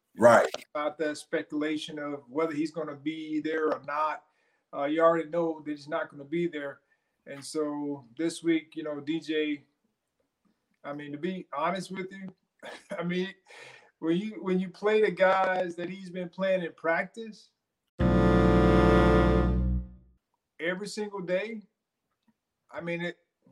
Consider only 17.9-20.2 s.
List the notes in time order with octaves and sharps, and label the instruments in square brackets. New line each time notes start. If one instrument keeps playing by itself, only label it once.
[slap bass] B1 [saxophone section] A2 D3 F3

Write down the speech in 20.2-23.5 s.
every single day, I mean it